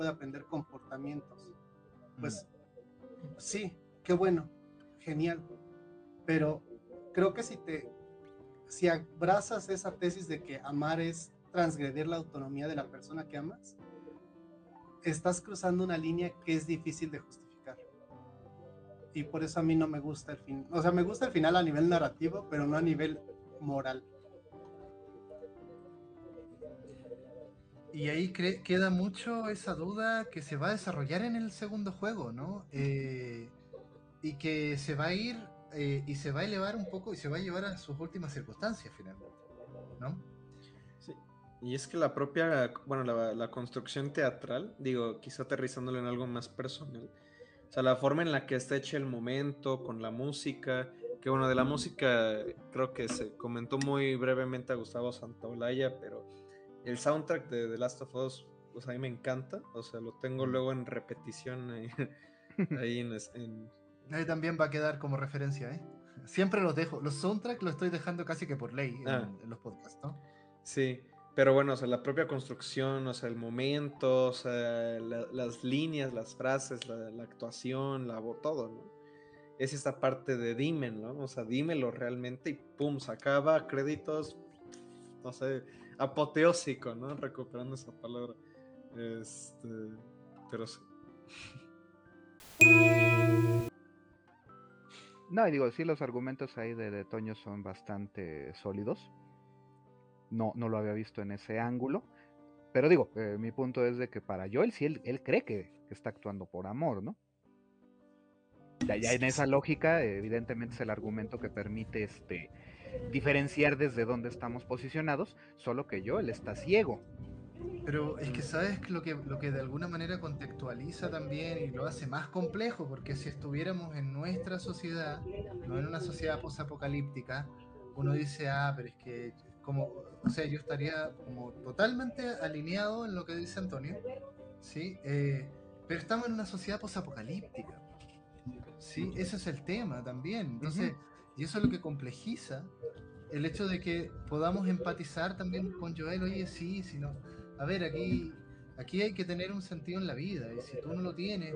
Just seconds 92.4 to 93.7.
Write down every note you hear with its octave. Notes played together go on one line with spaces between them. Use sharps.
A#2 E4 D#7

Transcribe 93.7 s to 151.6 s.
No, y digo, sí, los argumentos ahí de, Toño son bastante sólidos. No, no lo había visto en ese ángulo. Pero digo, eh, mi punto es de que para Joel sí, él, él cree que, está actuando por amor, ¿no? Ya, ya en esa lógica, evidentemente es el argumento que permite este, diferenciar desde dónde estamos posicionados, solo que Joel está ciego. Pero es que sabes lo que, lo que de alguna manera contextualiza también y lo hace más complejo, porque si estuviéramos en nuestra sociedad, no en una sociedad posapocalíptica, uno dice, ah, pero es que como, o sea, yo estaría como totalmente alineado en lo que dice Antonio, ¿sí? Eh, pero estamos en una sociedad posapocalíptica, ¿sí? Ese es el tema también. Entonces, uh -huh. y eso es lo que complejiza el hecho de que podamos empatizar también con Joel, oye, sí, si no, a ver, aquí Aquí hay que tener un sentido en la vida, y si tú no lo tienes,